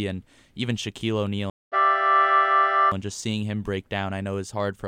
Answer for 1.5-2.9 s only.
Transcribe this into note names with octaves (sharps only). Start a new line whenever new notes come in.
G4 D5 E5 F5